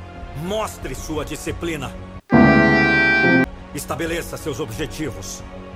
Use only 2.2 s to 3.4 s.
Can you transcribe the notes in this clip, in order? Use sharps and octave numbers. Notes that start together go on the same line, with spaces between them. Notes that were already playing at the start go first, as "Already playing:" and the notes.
D2 C#3 E3 G#3 B3 G4
C3 F3